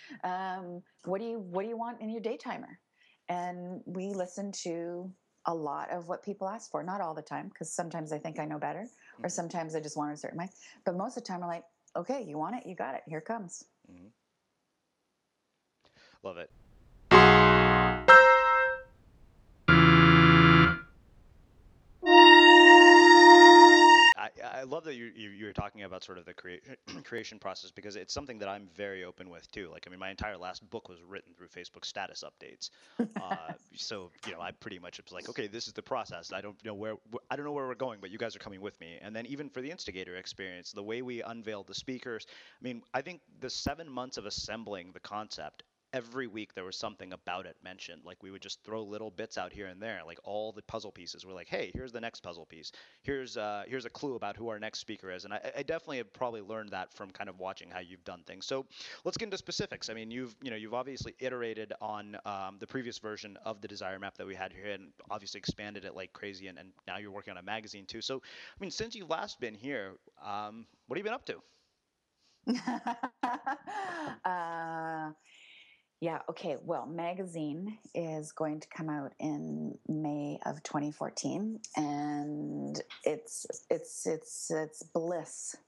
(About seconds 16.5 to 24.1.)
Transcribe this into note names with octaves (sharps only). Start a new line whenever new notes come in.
B1 F#4 G#4 C6
C5 A#5 E6 G6
E2 C#3 E3 F4 D6 F6
D#4 F4 A#5